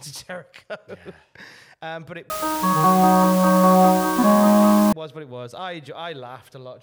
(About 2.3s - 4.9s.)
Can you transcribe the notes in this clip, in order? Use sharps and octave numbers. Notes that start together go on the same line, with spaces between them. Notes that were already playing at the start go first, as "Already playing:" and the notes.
Already playing: D#5
D#4
F#3 C#5
D#3
F#3 F#4
D#4
D#4
D#4
F#4
D#4
D#4
B3
G#3 C#5
D#4
D#4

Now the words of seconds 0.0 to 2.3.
to Jericho. um, but it